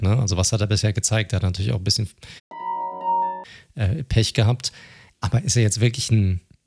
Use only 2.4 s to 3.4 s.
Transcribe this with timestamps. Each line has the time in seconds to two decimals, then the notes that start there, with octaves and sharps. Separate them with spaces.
2.51 B5
2.60 F#3 A#5
2.75 D#3 B5
2.91 F#2
3.01 A#5
3.06 F#2
3.22 A5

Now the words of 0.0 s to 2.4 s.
Ne? Also was hat er bisher gezeigt? Er hat natürlich auch ein bisschen